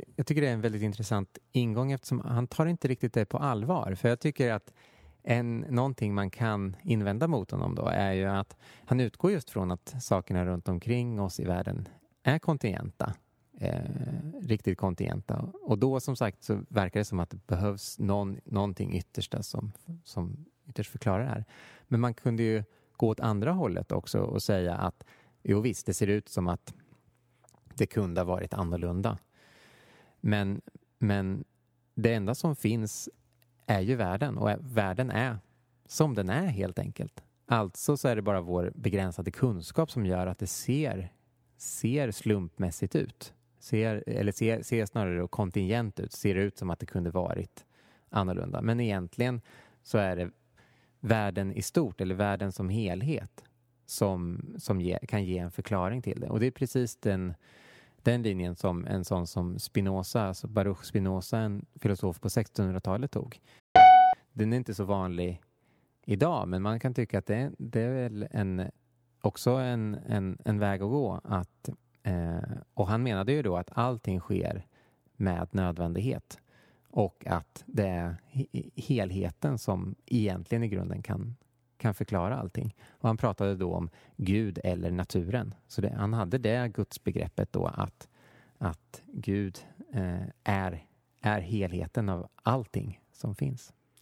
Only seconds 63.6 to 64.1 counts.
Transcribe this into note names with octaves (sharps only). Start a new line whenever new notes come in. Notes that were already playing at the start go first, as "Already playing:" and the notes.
F#5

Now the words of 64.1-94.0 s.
Den är inte så vanlig idag, men man kan tycka att det, det är väl en, också en, en, en väg att gå. Att, eh, och han menade ju då att allting sker med nödvändighet och att det är helheten som egentligen i grunden kan, kan förklara allting. Och han pratade då om Gud eller naturen. Så det, han hade det gudsbegreppet då att, att Gud eh, är, är helheten av allting som finns.